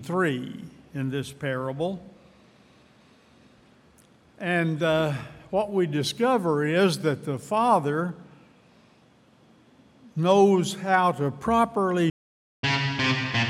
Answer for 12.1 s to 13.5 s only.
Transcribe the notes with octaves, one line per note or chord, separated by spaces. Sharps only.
C#3
C3
A#2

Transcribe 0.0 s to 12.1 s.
three in this parable. And uh, what we discover is that the Father knows how to properly